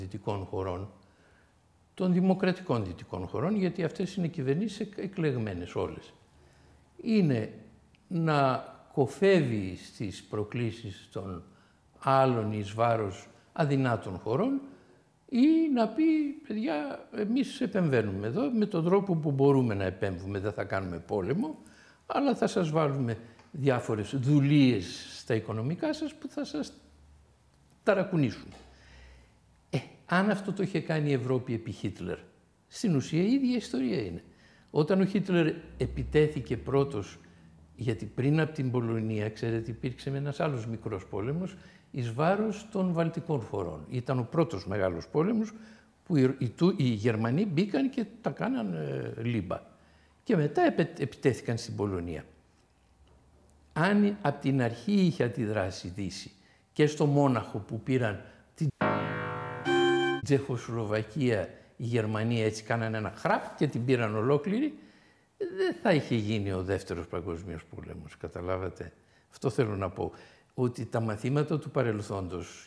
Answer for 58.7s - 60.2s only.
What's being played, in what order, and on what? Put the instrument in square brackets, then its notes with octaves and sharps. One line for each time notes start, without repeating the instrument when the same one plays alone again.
[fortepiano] G#1 [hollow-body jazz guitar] B2 B3
[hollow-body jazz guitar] C#3 [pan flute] F4 [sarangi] G5